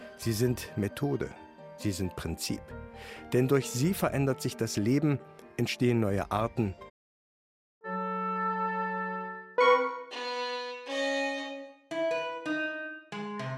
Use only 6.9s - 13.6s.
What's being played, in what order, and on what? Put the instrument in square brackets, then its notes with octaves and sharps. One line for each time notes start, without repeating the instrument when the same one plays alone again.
[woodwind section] F#3 A4
[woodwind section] E3 C4 A#4 [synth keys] B4 C#6
[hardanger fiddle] B3
C#4 D#5
[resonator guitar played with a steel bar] E4
B4
D#4
G#3
C3